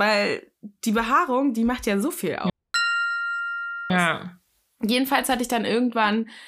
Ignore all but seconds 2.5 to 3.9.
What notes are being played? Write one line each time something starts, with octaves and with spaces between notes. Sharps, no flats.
F6 A#6 F7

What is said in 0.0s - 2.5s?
Weil die Behaarung, die macht ja so viel aus.